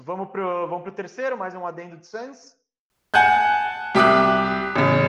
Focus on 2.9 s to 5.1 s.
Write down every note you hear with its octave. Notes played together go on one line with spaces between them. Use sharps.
F#5 G#5 A5 F#6 G6
C2 G4 E5 D6 D#6 F#6
A1 C#3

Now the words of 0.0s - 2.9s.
Vamos pro, vamos pro terceiro, mais um adendo de Suns?